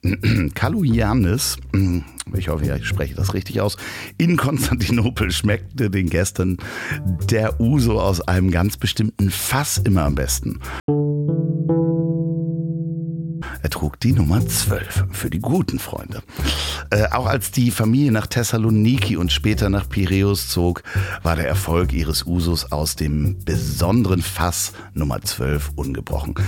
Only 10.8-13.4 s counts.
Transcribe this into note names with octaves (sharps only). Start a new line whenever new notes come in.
D3
E3
E3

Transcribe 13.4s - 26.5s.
Er trug die Nummer 12 für die guten Freunde. Äh, auch als die Familie nach Thessaloniki und später nach Piräus zog, war der Erfolg ihres Usos aus dem besonderen Fass Nummer 12 ungebrochen.